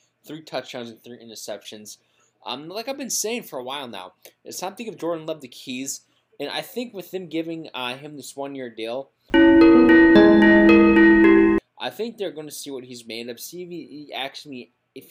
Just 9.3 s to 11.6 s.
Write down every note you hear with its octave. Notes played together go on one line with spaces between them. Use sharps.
C#4 E4
A#4
B3
E4
G#3 D#5
E4
A#4
E4
G4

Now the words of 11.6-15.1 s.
I think they're going to see what he's made of, see if he actually, if